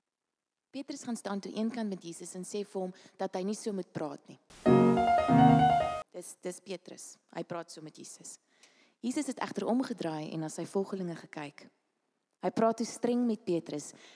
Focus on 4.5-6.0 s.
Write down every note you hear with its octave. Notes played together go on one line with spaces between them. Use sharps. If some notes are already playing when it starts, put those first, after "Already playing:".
C#3 F#3 A#3 D#5
F5
F5
D#5
C3 D#3 A#3 F5
F#5
F5
F#5
F5
D#5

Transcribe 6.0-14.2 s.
Dis dis Petrus. Hy praat so met Jesus. Jesus het egter omgedraai en na sy volgelinge gekyk. Hy praat te streng met Petrus.